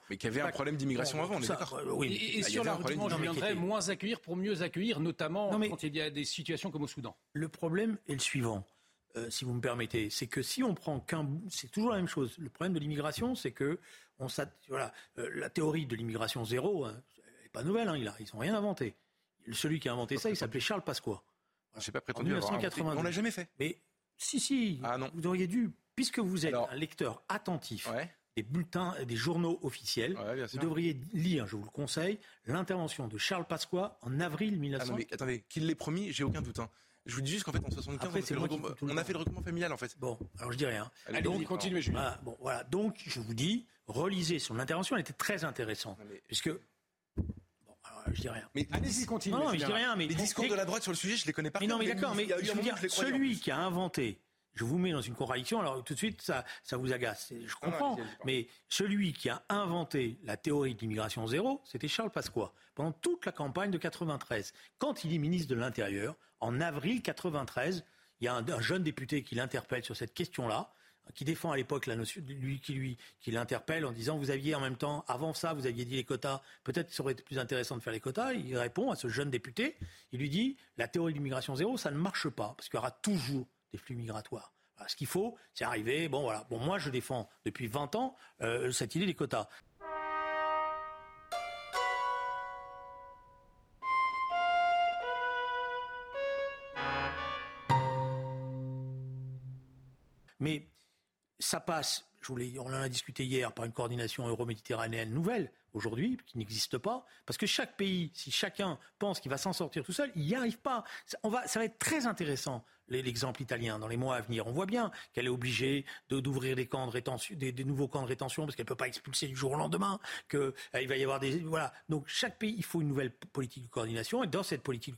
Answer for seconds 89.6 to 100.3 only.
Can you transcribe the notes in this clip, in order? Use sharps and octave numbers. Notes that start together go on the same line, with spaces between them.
D#4 G4 D#5
D5 F5
B4 C#5 F#5
C6
F5
B4
C#5
D#2 C#3 B3 B4 G#5
C#5 D5
C3 A#5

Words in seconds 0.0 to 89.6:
Mais qui avait un problème d'immigration avant, on est d'accord. oui. Et, et sur l'argument, je viendrai moins accueillir pour mieux accueillir, notamment quand il y a des situations comme au Soudan. Le problème est le suivant. Euh, si vous me permettez, c'est que si on prend qu'un, c'est toujours la même chose. Le problème de l'immigration, c'est que on voilà, euh, la théorie de l'immigration zéro hein, n'est pas nouvelle. Hein, ils n'ont rien inventé. Celui qui a inventé ça, il s'appelait Charles Pasqua. Je sais pas prétendu en 1982. On l'a jamais fait. Mais si, si. Ah, non. Vous auriez dû, puisque vous êtes un lecteur attentif. des bulletins, des journaux officiels. vous devriez lire, je vous le conseille, l'intervention de Charles Pasqua en avril 1900. Ah attendez, qu'il l'ait promis, j'ai aucun doute. Hein. Je vous dis juste qu'en fait, en 75, on, a fait, on a fait le regroupement familial, en fait. Bon, alors je dis rien. Allez, donc, continuez, Julien. Voilà, bon, voilà. Donc, je vous dis, relisez son intervention, elle était très intéressante. Puisque Bon, alors, je dis rien. Mais allez-y, continuez. Non, non, je dis rien. Mais les discours de la droite sur le sujet, je les connais pas. Mais non, mais d'accord. Mais je veux dire, celui qui a inventé je vous mets dans une contradiction, alors tout de suite, ça, ça vous agace. Je comprends. mais celui qui a inventé la théorie de l'immigration zéro, c'était Charles Pasqua, pendant toute la campagne de 93. Quand il est ministre de l'Intérieur, en avril 93, il y a un, jeune député qui l'interpelle sur cette question-là qui défend à l'époque la notion, lui qui lui qui l'interpelle en disant vous aviez en même temps avant ça vous aviez dit les quotas peut-être ça aurait été plus intéressant de faire les quotas il répond à ce jeune député il lui dit la théorie de l'immigration zéro ça ne marche pas parce qu'il y aura toujours des flux migratoires. ce qu'il faut, c'est arriver. Bon, voilà. Bon, moi, je défends depuis 20 ans euh, cette idée des quotas.